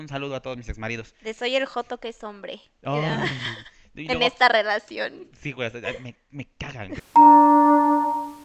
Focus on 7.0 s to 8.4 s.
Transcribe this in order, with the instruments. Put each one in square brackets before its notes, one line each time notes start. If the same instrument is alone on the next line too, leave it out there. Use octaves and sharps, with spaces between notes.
[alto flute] D4 [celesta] A#5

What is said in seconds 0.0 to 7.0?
Un saludo a todos mis exmaridos. De soy el joto que es hombre. Ay, y en luego- esta relación. Sí, güey, me, me cagan.